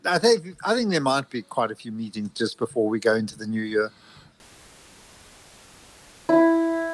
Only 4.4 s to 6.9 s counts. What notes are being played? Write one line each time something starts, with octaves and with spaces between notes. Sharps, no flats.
E4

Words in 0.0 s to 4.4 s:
I think I think there might be quite a few meetings just before we go into the new year.